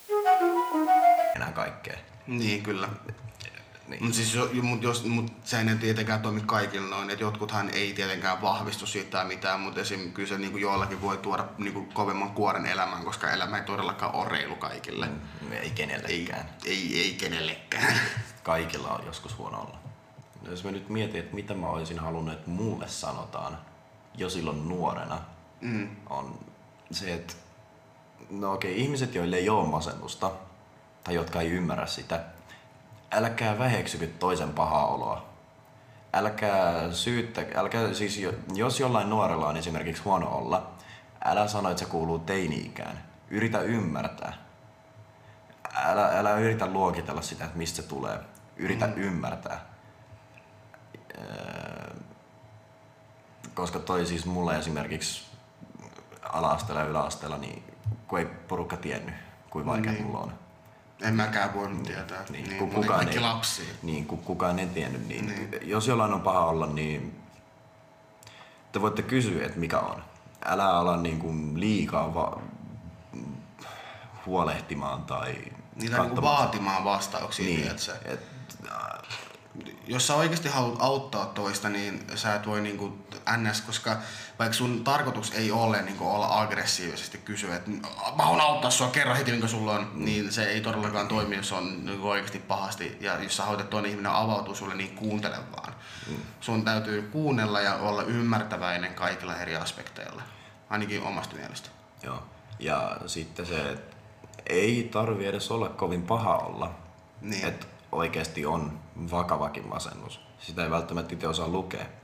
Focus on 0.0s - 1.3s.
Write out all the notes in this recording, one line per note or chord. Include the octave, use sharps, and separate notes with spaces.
G#4
F#5
F4
B5
D#4
F#5
F5
E5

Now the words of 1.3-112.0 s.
enää kaikkea. Niin, kyllä. Niin. Mutta siis, jo- mut jos, mut se ei tietenkään toimi kaikilla noin, että jotkuthan ei tietenkään vahvistu siitä tai mitään, mutta esim. kyllä se niinku joillakin voi tuoda niinku kovemman kuoren elämään, koska elämä ei todellakaan ole reilu kaikille. Mm, Ei Ei, kenellekään. ei, ei kenellekään. Kaikilla on joskus huono olla. Jos mä nyt mietin, että mitä mä olisin halunnut, että mulle sanotaan jo silloin nuorena, Mm. on se, että no okei, ihmiset, joille ei ole masennusta tai jotka ei ymmärrä sitä, älkää väheksykö toisen pahaa oloa. Älkää syyttä, älkää siis jo- jos jollain nuorella on esimerkiksi huono olla, älä sano, että se kuuluu teini-ikään. Yritä ymmärtää. Älä, älä yritä luokitella sitä, että mistä se tulee. Yritä mm. ymmärtää. Öö, koska toi siis mulle esimerkiksi ala-asteella ja yläasteella, niin kun ei porukka tiennyt, kuin vaikea Niin. mulla on. En mäkään voinut tietää. Niin, niin kun kukaan ei, lapsia. Niin, kun kukaan ei tiennyt, niin, Niin. niin, jos jollain on paha olla, niin te voitte kysyä, että mikä on. Älä ala niin kuin liikaa va- huolehtimaan tai Niitä katsomaan. vaatimaan vastauksia, Niin, et, jos sä oikeasti haluat auttaa toista, niin sä et voi niinku ns, koska vaikka sun tarkoitus ei ole niinku olla aggressiivisesti kysyä, että mä haluan auttaa sua, kerro heti minkä sulla on, mm. niin se ei todellakaan toimi, jos on niinku oikeasti pahasti. Ja jos sä haluat, että toinen ihminen avautuu sulle, niin kuuntele vaan. Mm. Sun täytyy kuunnella ja olla ymmärtäväinen kaikilla eri aspekteilla. Ainakin omasta mielestä. joo. Ja sitten se, että ei tarvi edes olla kovin paha olla. Niin. Että oikeasti on vakavakin masennus. Sitä ei välttämättä itse osaa lukea.